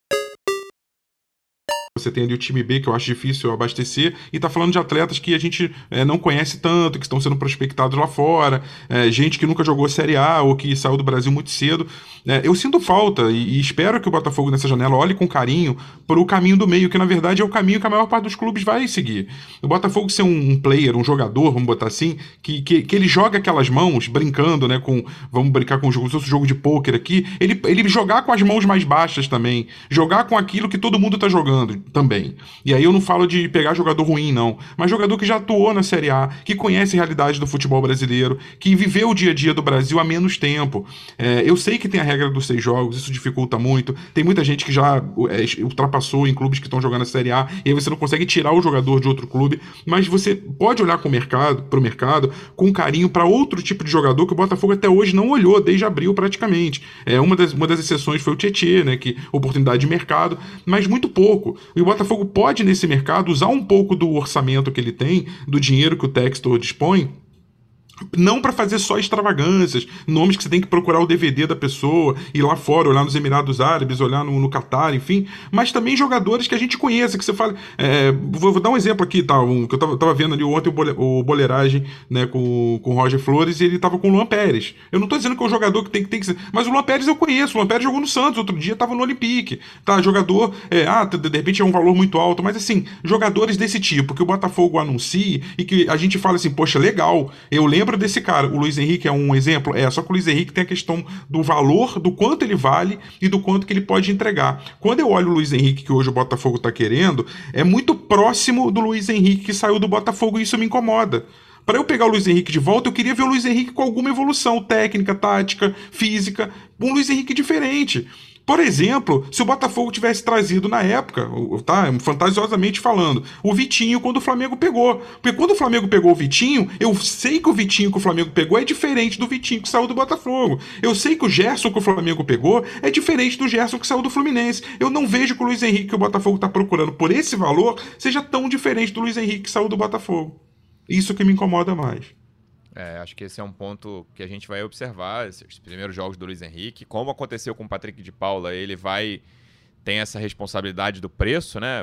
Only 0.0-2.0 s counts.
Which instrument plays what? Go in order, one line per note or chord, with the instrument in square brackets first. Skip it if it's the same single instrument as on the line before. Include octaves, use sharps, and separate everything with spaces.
[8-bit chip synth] G#4 C#5
G4
D5 A#5